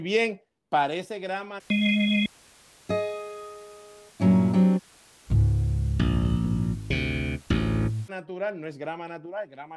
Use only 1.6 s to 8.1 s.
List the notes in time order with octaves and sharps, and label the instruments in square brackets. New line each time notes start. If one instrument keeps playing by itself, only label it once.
[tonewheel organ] G#3
[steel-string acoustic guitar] G#4 D#5
G2 A#2 F#3 C#4 E4
F#3 C4 D4 G4
[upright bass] C#2 G#2
[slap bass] A#1
[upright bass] G#1
[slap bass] D2 C3
[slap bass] A1 D2 [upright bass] A2